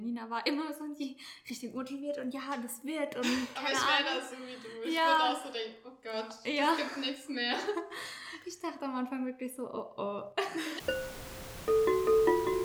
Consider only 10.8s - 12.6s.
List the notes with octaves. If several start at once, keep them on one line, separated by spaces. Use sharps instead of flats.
C5
A4
F#4
A4
F4
F#4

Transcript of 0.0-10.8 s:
Nina war immer so richtig motiviert und ja, das wird. Und aber ich wäre das so wie du. Ich ja. würde auch so denken, oh Gott, ja. Es gibt nichts mehr. Ich dachte am Anfang wirklich so, oh oh.